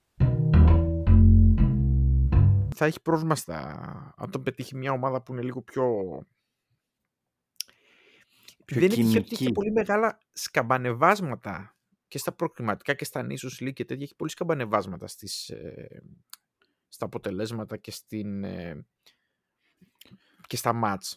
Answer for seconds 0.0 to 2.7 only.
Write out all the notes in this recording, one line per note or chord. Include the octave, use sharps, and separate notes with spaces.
B2 D#3
D#1
E2
F1
C2 G#3
C#2 G2